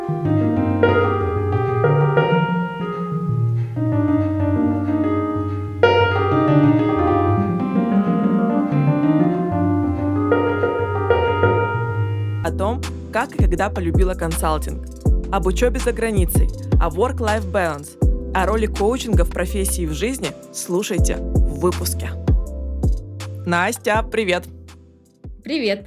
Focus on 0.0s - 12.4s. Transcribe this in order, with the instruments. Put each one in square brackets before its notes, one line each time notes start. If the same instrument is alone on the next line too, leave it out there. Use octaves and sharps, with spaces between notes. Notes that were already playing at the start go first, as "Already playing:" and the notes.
Already playing: [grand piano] F4 G4
[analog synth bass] D#3
[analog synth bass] G#2 [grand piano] D#4
[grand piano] A#3
[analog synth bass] G2 [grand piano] C4
[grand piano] A#4
[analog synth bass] G2 [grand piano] G#4
[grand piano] G4
[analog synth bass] F2 [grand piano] G#4
[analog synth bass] G2 [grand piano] G#4
[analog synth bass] A#2 [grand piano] G4
[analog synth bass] A#2 [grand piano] G#4
[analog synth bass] D3 [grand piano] A#4
[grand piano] G4
[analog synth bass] D#3 [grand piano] A#4
[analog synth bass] F3
F3
[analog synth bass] F3 [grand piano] G#4
[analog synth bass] D#3
A#2
[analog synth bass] A#2 [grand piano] D#4
[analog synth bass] G#2 [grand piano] D4
[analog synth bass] G2 [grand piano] D#4
[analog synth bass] G2 [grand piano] D4
[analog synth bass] G2 [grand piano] A#3
[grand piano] D4
D#4
G#4
[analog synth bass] G2
G2
[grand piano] A#4
[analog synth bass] G2
[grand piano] G#4
G4
[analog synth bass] C3 [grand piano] D#4
[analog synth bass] D3 [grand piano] D4
[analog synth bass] A#2 [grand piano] D#4
[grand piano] G#4
G4
[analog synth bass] F2 [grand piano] F4
[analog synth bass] G2 [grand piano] G4
[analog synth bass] G#2
G3
F3
[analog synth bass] G3 [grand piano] C4
[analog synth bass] G3 [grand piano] A#3
[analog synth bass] G3 [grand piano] G#3
[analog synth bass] F3 [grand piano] A#3
[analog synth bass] G3 [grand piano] A#3
[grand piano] A#3
D4
C4
[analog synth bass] D3 [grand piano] C4
[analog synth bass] D#3 [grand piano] D4
[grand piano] D#4
[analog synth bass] F3 [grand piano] F4
[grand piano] F4
[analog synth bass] G2 [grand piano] D4
[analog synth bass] F2 [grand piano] C4
[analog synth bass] G2 [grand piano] D4
[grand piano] G#4
A#4
G#4
A#4
[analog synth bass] G2 [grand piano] G#4
[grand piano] G4
[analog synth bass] F2 [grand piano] A#4
[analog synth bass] G2 [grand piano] G#4
[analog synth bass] G#2 [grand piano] A#4
[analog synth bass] A#2
G#2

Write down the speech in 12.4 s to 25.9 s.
о том, как и когда полюбила консалтинг, об учебе за границей, о work-life balance, о роли коучинга в профессии и в жизни слушайте в выпуске. Настя, привет! Привет,